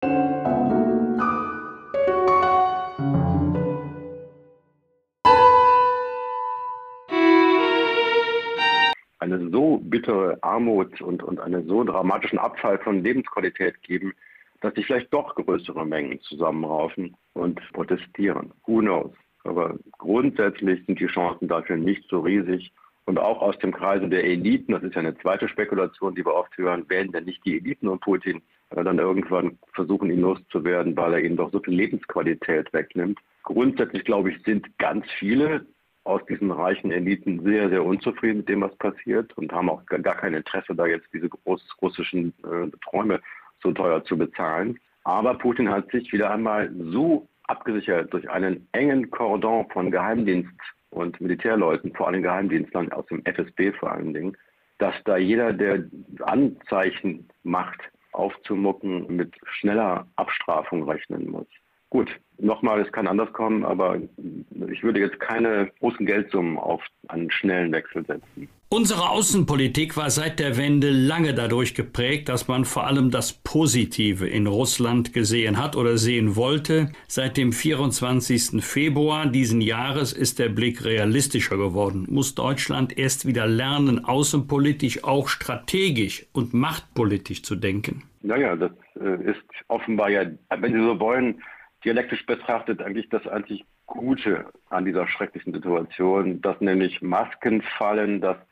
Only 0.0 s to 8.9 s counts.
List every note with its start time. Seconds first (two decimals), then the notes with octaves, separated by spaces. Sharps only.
0.02 D3 C#4 C5 F#5 E7
0.45 C#2 B3 E5 F#5
0.70 A3 A#3 D#4 F#4
1.19 D6 D#6 F#6
1.94 C#5
2.07 F#4
2.28 C#6
2.42 F#5
2.98 C#3
3.14 F2
3.34 D3
3.55 B4
5.25 B4 A5 B5
7.10 E4 F#4
7.61 A#4
8.58 G5 A#5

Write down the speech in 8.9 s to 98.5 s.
eine so bittere Armut und, und einen so dramatischen Abfall von Lebensqualität geben, dass sich vielleicht doch größere Mengen zusammenraufen und protestieren. Who knows? Aber grundsätzlich sind die Chancen dafür nicht so riesig. Und auch aus dem Kreise der Eliten, das ist ja eine zweite Spekulation, die wir oft hören, werden denn nicht die Eliten und Putin dann irgendwann versuchen, ihn loszuwerden, weil er ihnen doch so viel Lebensqualität wegnimmt. Grundsätzlich, glaube ich, sind ganz viele aus diesen reichen Eliten sehr, sehr unzufrieden mit dem, was passiert und haben auch gar kein Interesse, da jetzt diese groß, russischen äh, Träume so teuer zu bezahlen. Aber Putin hat sich wieder einmal so abgesichert durch einen engen Kordon von Geheimdienst und Militärleuten, vor allem Geheimdienstlern aus dem FSB vor allen Dingen, dass da jeder, der Anzeichen macht, aufzumucken, mit schneller Abstrafung rechnen muss. Gut, nochmal, es kann anders kommen, aber ich würde jetzt keine großen Geldsummen auf einen schnellen Wechsel setzen. Unsere Außenpolitik war seit der Wende lange dadurch geprägt, dass man vor allem das Positive in Russland gesehen hat oder sehen wollte. Seit dem 24. Februar diesen Jahres ist der Blick realistischer geworden. Muss Deutschland erst wieder lernen, außenpolitisch auch strategisch und machtpolitisch zu denken? Naja, das äh, ist offenbar ja, wenn Sie so wollen, dialektisch betrachtet eigentlich das einzig Gute an dieser schrecklichen Situation, dass nämlich Masken fallen, dass